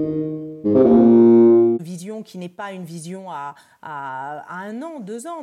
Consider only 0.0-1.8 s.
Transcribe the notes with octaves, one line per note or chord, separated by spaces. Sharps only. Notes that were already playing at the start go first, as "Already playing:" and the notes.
Already playing: D#3
G#2
C3
A#2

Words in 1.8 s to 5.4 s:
vision qui n'est pas une vision à, un an, deux ans.